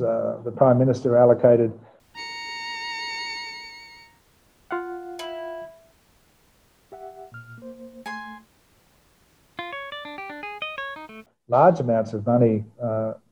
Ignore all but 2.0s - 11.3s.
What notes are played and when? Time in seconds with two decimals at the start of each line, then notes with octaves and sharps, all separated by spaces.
2.15 A#5 C#7
4.71 F4 F5 F#5
5.19 E4
6.92 G4 E5 F#5
7.32 A#2 F6
7.58 A#3 C5
8.06 A3 G#5 C6
9.59 F4
9.73 C#5
9.92 D5
10.05 D4
10.18 G4
10.30 D4
10.43 G#4
10.62 D#5
10.78 C#5
10.96 D#4
11.09 A3